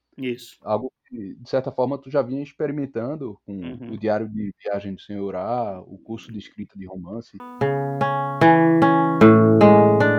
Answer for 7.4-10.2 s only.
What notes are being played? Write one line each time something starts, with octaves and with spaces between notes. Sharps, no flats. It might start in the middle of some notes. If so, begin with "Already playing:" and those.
Already playing: B3
C#3
C#4
E3
C#4
A2
G#3
D4